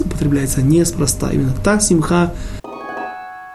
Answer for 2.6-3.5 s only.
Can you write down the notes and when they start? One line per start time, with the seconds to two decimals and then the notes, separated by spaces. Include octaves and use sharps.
2.64 D#6
2.72 C#6
2.81 G#5
2.89 F#5
2.97 E6